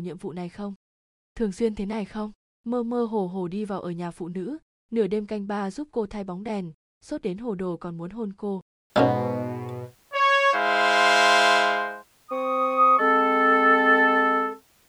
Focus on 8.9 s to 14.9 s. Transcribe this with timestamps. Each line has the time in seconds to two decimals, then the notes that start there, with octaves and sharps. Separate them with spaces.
8.96 G#2 B2 G#3 A#3 C#4
10.13 C#5
10.53 G#3 E4 C5 F5
12.31 C4 C#6 D#6
12.99 G#3 C4 A4